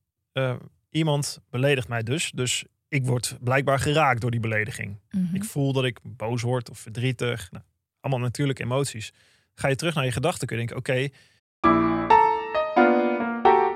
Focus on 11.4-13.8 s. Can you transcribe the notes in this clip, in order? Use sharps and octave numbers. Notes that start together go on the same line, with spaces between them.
A#1 E4 D6
A4 A5 A#5
D#5
A#3 B3 D4 F4
A#3
F#4 G4 A4 G5 A#5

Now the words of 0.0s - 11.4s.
eh, iemand beledigt mij dus. Dus ik word blijkbaar geraakt door die belediging. Mhm. Ik voel dat ik boos word of verdrietig. Nou, allemaal natuurlijk emoties. Ga je terug naar je gedachten, kun je denken: oké,